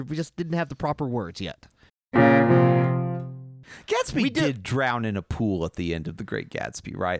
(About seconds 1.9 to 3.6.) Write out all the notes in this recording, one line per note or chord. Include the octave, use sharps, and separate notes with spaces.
A#2 C#3
C3 F3